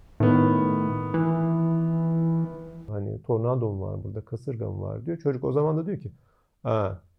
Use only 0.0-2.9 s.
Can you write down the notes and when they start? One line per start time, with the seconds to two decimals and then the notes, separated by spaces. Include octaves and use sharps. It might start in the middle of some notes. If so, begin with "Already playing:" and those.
0.20 A2 D#3 B3
1.14 E3